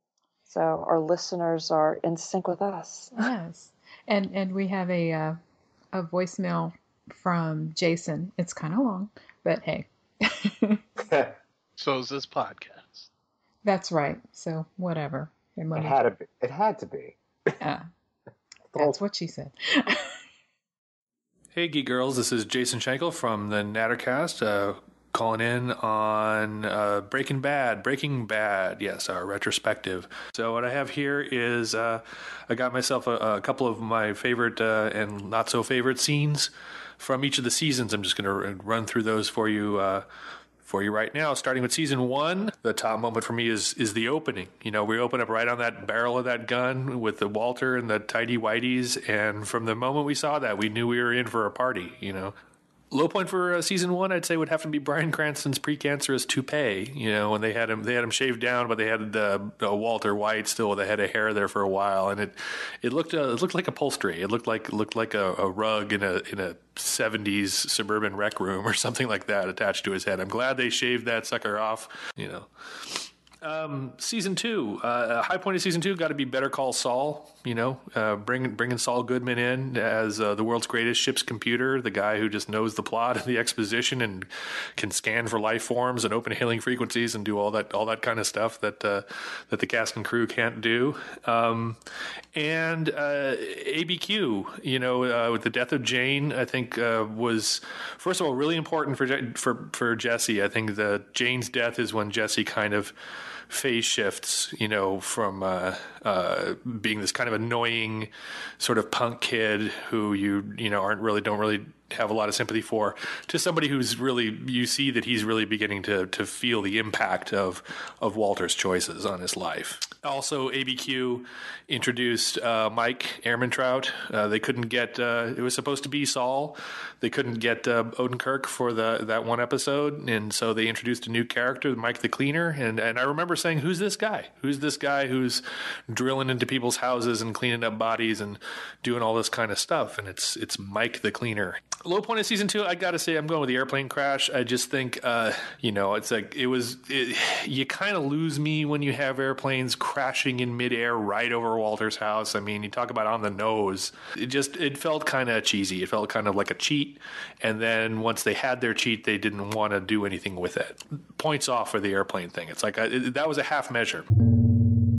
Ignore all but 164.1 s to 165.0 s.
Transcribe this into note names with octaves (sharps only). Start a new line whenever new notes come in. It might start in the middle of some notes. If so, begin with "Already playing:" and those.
Already playing: G2 A#2
A#3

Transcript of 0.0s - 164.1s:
So our listeners are in sync with us. yes. And and we have a uh, a voicemail from Jason. It's kind of long, but hey. So is this podcast. That's right. So whatever. It had to be. It had to be. Yeah. That's what she said. Hey, Geek Girls, this is Jason Schenkel from the Nattercast, uh, calling in on uh, Breaking Bad. Breaking Bad, yes, our retrospective. So what I have here is uh, I got myself a, a, couple of my favorite uh, and not so favorite scenes from each of the seasons. I'm just going to run through those for you uh, for you right now. Starting with season one, the top moment for me is is the opening. You know, we open up right on that barrel of that gun with the Walter and the tidy whiteys, and from the moment we saw that, we knew we were in for a party. You know, Low point for uh, season one, I'd say, would have to be Bryan Cranston's precancerous toupee. You know, when they had him, they had him shaved down, but they had uh, uh, Walter White still with a head of hair there for a while, and it it looked uh, it looked like upholstery. It looked like looked like a, a rug in a in a '70s suburban rec room or something like that attached to his head. I'm glad they shaved that sucker off. You know. Um, season two, uh, high point of season two, got to be Better Call Saul. You know, uh, bring, bringing Saul Goodman in as uh, the world's greatest ship's computer, the guy who just knows the plot and the exposition and can scan for life forms and open hailing frequencies and do all that all that kind of stuff that uh, that the cast and crew can't do. Um, and uh, ABQ, you know, uh, with the death of Jane, I think was first of all really important for for for Jesse. I think the Jane's death is when Jesse kind of phase shifts, you know, from uh, uh, being this kind of annoying sort of punk kid who you you know aren't really don't really have a lot of sympathy for to somebody who's really you see that he's really beginning to to feel the impact of of Walter's choices on his life. Also, ABQ introduced uh, Mike Ehrmantraut. Uh, they couldn't get uh, it was supposed to be Saul. They couldn't get uh, Odenkirk for the that one episode, and so they introduced a new character, Mike the Cleaner. And and I remember saying, "Who's this guy? Who's this guy who's drilling into people's houses and cleaning up bodies and doing all this kind of stuff?" And it's it's Mike the Cleaner. Low point of season two, I got to say, I'm going with the airplane crash. I just think, uh, you know, it's like it was. It, you kind of lose me when you have airplanes crashing in midair right over Walter's house. I mean, you talk about on the nose. It just it felt kind of cheesy. It felt kind of like a cheat. And then once they had their cheat, they didn't want to do anything with it. Points off for the airplane thing. It's like a, it, that was a half measure.